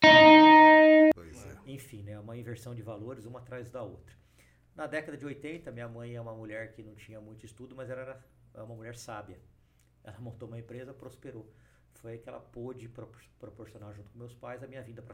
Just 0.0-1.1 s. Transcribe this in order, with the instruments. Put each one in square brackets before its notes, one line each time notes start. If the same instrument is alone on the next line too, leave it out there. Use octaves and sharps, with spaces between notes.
[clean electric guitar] D#4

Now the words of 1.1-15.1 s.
Pois é. Enfim, né? Uma inversão de valores, uma atrás da outra. Na década de 80, minha mãe é uma mulher que não tinha muito estudo, mas ela era uma mulher sábia. Ela montou uma empresa, prosperou. Foi aí que ela pôde propor- proporcionar, junto com meus pais, a minha vinda para